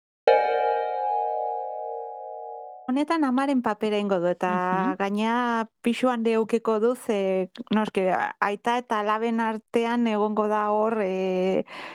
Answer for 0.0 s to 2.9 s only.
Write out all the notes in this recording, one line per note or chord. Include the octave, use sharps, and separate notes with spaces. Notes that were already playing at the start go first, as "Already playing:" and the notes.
A#4 C5 D5 D#5 F#5 G#5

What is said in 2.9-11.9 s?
honetan amaren papera ingo du, eta Mhm. gaina pixuan deukiko du, ze, noske, aita eta alaben artean egongo da hor, e,